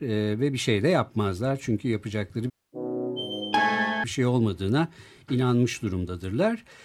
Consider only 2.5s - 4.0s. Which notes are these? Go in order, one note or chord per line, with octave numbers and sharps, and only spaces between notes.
B2 D#3 C#4
G#2 G7
A3 G#5 G#6